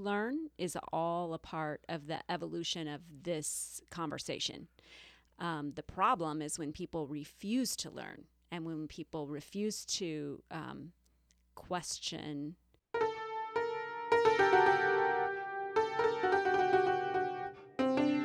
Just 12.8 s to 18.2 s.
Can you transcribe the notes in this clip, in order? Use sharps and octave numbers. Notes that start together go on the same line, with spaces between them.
A#4
A4
A#4
A#4
A4
G4
F#4
G4
A4
A#4
A4
F#4
G4
F#4
G4
F#4
F#4
F#4
F#4
C4
D4